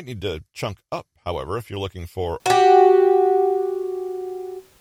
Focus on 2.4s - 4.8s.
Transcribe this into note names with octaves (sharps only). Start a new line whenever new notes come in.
F#4 G4